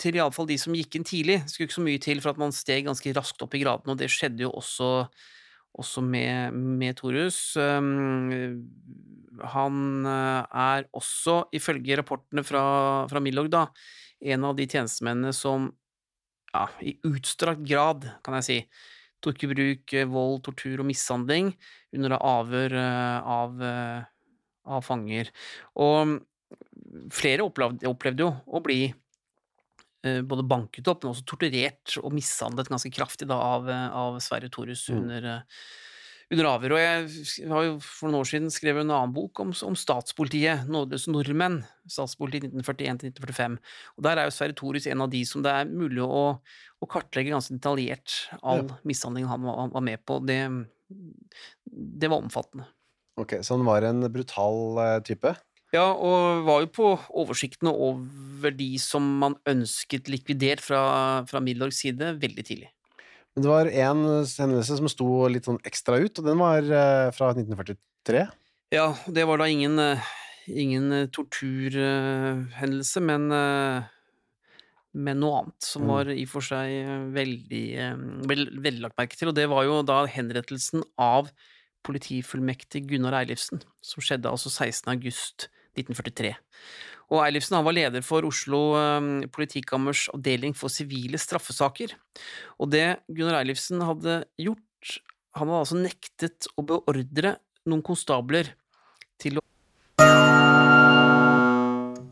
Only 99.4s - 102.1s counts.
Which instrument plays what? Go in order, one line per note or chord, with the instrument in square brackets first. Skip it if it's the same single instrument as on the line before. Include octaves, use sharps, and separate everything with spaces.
[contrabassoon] B2 [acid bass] D3 [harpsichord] D#5 [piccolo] F6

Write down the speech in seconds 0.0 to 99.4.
til, iallfall de som gikk inn tidlig, det skulle ikke så mye til for at man steg ganske raskt opp i gradene, og det skjedde jo også, også med, med Torus. Han eh, er også, ifølge rapportene fra, fra Milorg, da, en av de tjenestemennene som ja, i utstrakt grad, kan jeg si, tok i bruk eh, vold, tortur og mishandling under avhør eh, av, av fanger. Og flere opplevde, opplevde jo å bli både banket opp, men også torturert og mishandlet ganske kraftig da, av, eh, av Sverre Thorus Mm. under, eh, under avhør. Og jeg har jo for noen år siden skrevet en annen bok om, om statspolitiet, Nådeløse nordmenn, statspolitiet 1941-1945. Og der er jo Sverre Thorus en av de som det er mulig å, å kartlegge ganske detaljert all mishandlingen han var, var med på. Det, det var omfattende. Ok, så han var en brutal eh, type. Ja, og var jo på oversiktene over de som man ønsket likvidert fra, fra Milorgs side veldig tidlig. Men det var en hendelse som sto litt sånn ekstra ut, og den var eh, fra 1943. Ja, det var da ingen, eh, ingen eh, torturhendelse, men, men noe annet som Mm. var i og for seg veldig, vel- lagt merke til, og det var jo da henrettelsen av politifullmektig Gunnar Eilifsen, som skjedde altså 16. august 1943. Og Eilifsen var leder for Oslo eh, politikammers avdeling for sivile straffesaker. Og det Gunnar Eilifsen hadde gjort, han hadde altså nektet å beordre noen konstabler til